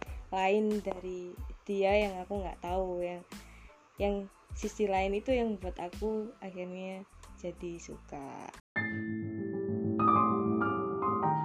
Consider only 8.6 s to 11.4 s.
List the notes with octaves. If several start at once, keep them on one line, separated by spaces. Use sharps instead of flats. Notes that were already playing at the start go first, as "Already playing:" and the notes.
A2 A6 C7
A2
A2
A2
G3
G3
A2
A2
A2 D#6
D6
A2 C6 D#6
G3
A2
A2 D6 F6
G3
G3
C6 D#6
A2
D#3 G5 A#5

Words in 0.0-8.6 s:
lain dari dia yang aku nggak tahu yang yang sisi lain itu yang buat aku akhirnya jadi suka.